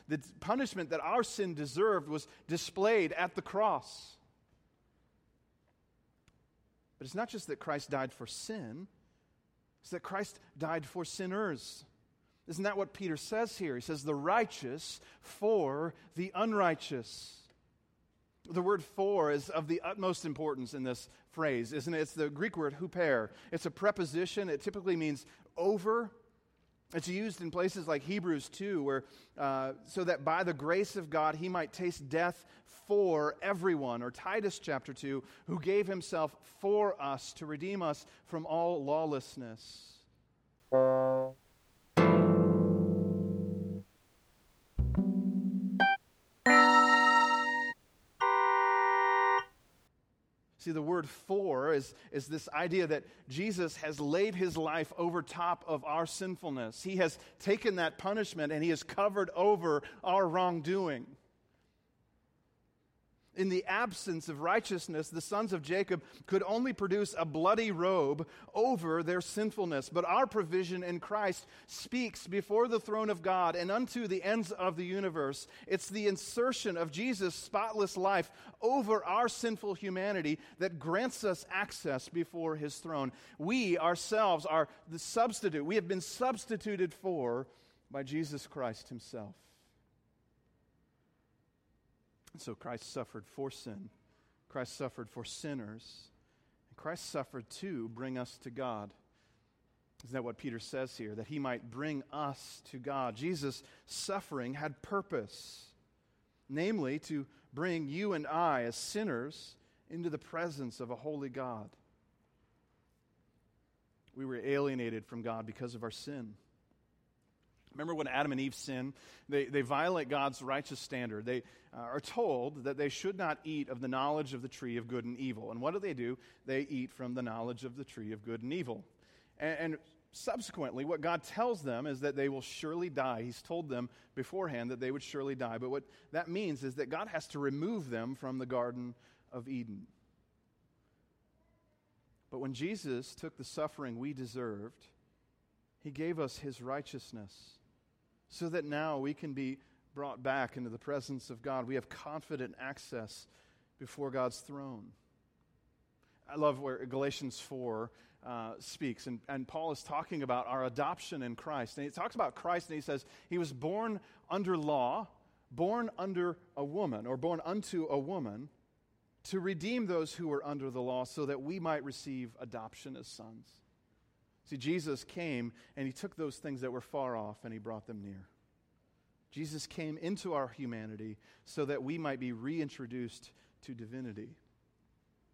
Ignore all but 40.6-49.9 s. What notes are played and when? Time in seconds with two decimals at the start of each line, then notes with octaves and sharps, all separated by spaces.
40.73 C3
41.97 G2 E3 F3 A3
44.78 C2 B2
44.97 F#3 G3 B3
45.80 G5
46.46 B3 D4 A#5 E6 A#6
48.21 G4 B4 A#5 C6 A#6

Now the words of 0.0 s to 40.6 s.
The punishment that our sin deserved was displayed at the cross. But it's not just that Christ died for sin, it's that Christ died for sinners. Isn't that what Peter says here? He says, the righteous for the unrighteous. The word for is of the utmost importance in this phrase, isn't it? It's the Greek word huper. It's a preposition. It typically means over It's used in places like Hebrews 2, where uh, so that by the grace of God he might taste death for everyone, or Titus chapter 2, who gave himself for us to redeem us from all lawlessness.